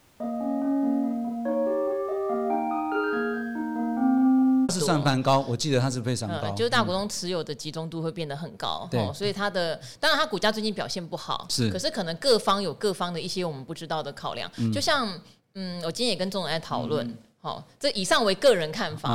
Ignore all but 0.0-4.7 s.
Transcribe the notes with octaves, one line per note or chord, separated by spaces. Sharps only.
A#3 D#5
C#4
C#4
A#3
A#3
A#3
D#4 C#5
G4
G4
G4 D#5
A#3 F5
D#4 G5
D#4 D#6
G#4 F6
G6
A#3 G#6
A#3 G6
D#4
A#3
C4
C4
C4